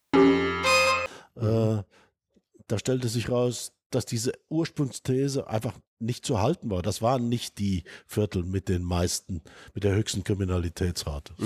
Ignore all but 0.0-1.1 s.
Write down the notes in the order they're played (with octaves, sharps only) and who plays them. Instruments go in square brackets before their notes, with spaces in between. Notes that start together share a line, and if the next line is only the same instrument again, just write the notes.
[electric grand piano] F2 [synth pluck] C#4 G4
[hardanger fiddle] C5 D#6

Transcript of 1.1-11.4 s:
Mhm. Äh, da stellte sich raus, dass diese Ursprungsthese einfach nicht zu halten war. Das waren nicht die Viertel mit den meisten, mit der höchsten Kriminalitätsrate, mhm.